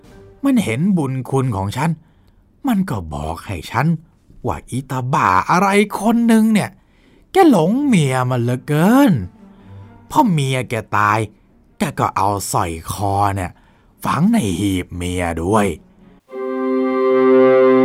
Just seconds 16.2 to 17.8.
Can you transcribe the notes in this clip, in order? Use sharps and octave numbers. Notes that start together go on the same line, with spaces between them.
C4 G4 C5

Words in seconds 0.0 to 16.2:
มันเห็นบุญคุณของฉันมันก็บอกให้ฉันว่าอีตาบ่าอะไรคนหนึ่งเนี่ยแกหลงเมียมันเหลือเกินพ่อเมียแกตายแกก็เอาสร้อยคอเนี่ยฝังในหีบเมียด้วย